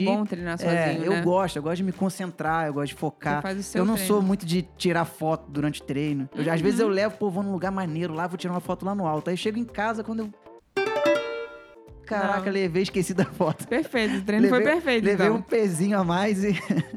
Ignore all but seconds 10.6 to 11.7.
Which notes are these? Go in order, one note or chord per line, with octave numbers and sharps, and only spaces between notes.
G4
A4
D5
E4
A#4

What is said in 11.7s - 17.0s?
Caraca, Não. levei, esqueci da foto. Perfeito, o treino foi Levei- perfeito, Levei então. um pezinho a mais e